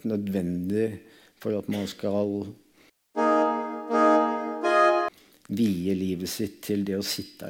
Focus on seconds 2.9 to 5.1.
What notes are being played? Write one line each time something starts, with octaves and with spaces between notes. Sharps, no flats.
A#3 D#4 G#4
A#3 D#4 G#4
F4 G#4 D#5 G#5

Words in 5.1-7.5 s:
vie livet sitt til det å sitte